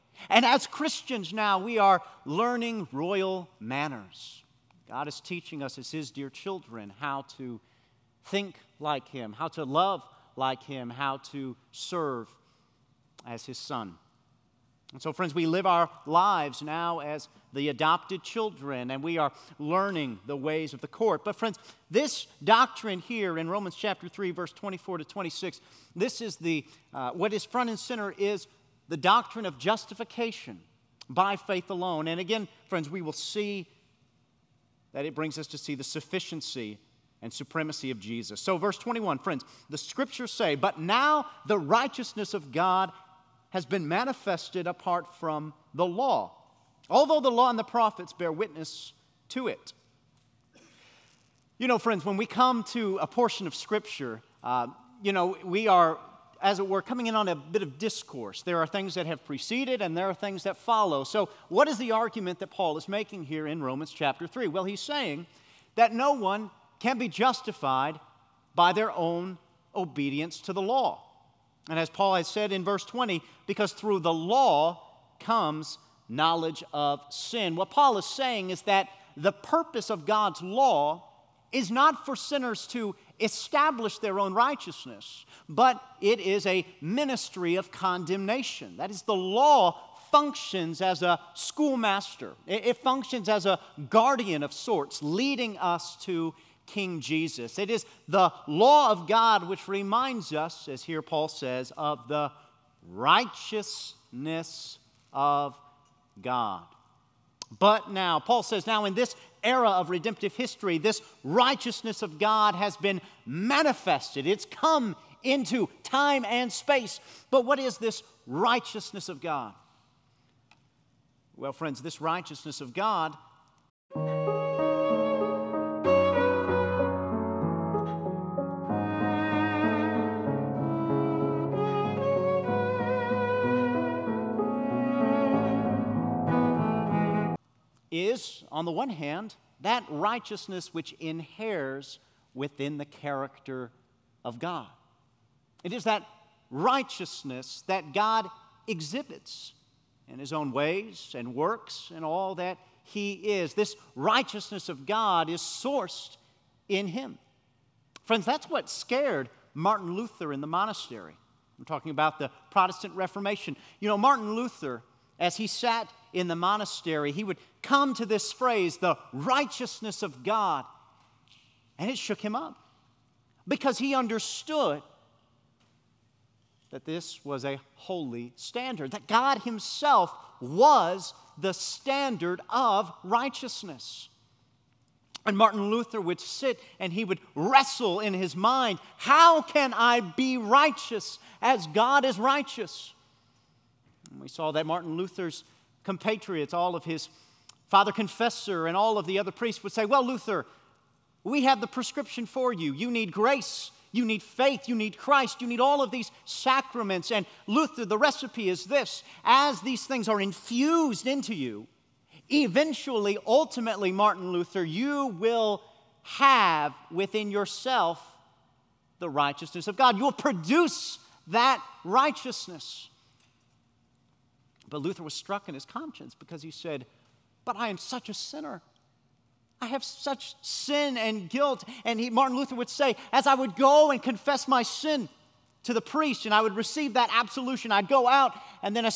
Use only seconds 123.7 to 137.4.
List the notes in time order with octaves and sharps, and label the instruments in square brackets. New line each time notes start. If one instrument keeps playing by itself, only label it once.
[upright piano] D#3 [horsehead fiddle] C#5
[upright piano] G#4
D#4
A3
G#4
D#4
[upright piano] F#2 [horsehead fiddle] C#5
[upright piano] C#4 [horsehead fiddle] B4
[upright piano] F#2 [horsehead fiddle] B4
[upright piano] C#4
A3
E3
G#4
F#3
C#4
[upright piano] G#2 [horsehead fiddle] D#4
[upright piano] G#2
G#2
A3
A3
C#3
[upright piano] C#3 [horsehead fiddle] E4
[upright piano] C#3
C#3
[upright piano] F#3 [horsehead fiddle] G#4
[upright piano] G#2
[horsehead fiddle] C#5
[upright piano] F#3
[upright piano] G#2 [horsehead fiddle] B4
[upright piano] G#2
G#2
B2
E4
A3
[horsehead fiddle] C#4 [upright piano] G#4
[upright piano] B2
A3
A1
G#2
E3
[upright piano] E3 [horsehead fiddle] B3
[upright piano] E3 [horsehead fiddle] A3
[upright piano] E3 [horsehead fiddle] G#3